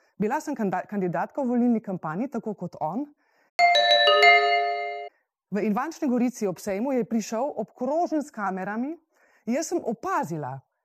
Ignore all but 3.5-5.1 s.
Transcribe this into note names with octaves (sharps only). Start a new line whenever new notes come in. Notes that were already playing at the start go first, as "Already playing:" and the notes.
F5
D5
D5
G#4
F5